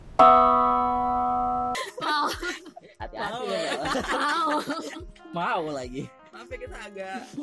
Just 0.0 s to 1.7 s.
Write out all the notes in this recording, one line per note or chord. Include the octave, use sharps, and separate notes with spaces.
B3 E5 C#6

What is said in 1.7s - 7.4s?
Wow. Hati-hati Mau. ya. Wow. Mau lagi. maaf ya kita agak